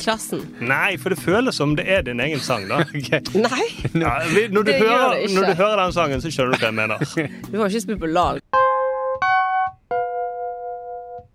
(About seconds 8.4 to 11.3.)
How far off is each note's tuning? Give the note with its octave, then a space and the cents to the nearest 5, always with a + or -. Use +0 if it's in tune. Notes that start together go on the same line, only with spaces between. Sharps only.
C5 +0 G#5 +15 C6 +0
F#5 +30 C#6 -15
B4 +0 F5 +25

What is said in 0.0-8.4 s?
i klassen. Nei, for det føles som det er din egen sang, da. Nei, Ja, vi- når, du Det gjør hører, det ikke. når du hører den sangen, så skjønner du hva jeg mener. du har ikke spilt på lag.